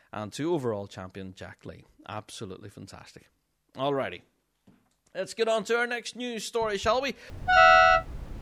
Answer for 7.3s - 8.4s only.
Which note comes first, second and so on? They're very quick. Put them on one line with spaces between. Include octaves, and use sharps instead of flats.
F#5 F6 E5